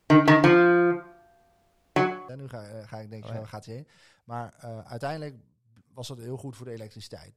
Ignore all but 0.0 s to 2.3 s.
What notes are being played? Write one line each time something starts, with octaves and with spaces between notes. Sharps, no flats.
D#3
D#3
F3
F#3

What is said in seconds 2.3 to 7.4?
En nu ga, ga ik denken, Oh ja. gaat hij heen? Maar uiteindelijk was dat heel goed voor de elektriciteit.